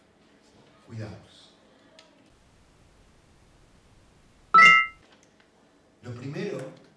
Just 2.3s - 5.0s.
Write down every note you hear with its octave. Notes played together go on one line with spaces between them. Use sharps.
E6 B6 C7 F7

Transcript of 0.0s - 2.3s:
Cuidado.